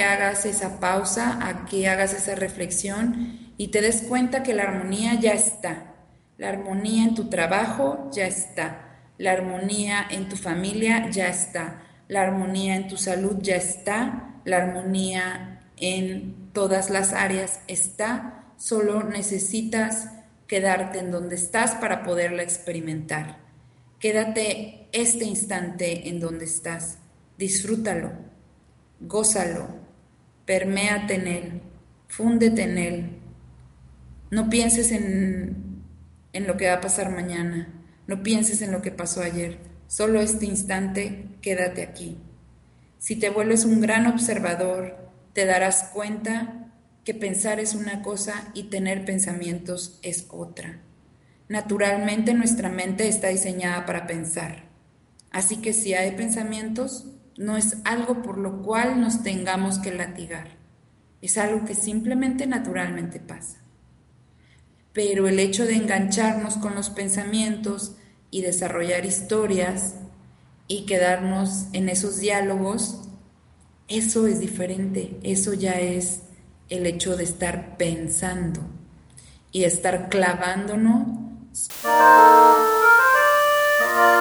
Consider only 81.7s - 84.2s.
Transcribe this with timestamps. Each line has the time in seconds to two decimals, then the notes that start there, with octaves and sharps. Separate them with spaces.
81.84 A#3 D#4 D5
81.99 C5
82.16 A4
82.81 A#4
82.98 C5
83.14 D5
83.79 A#3 F4 D#5
83.97 D5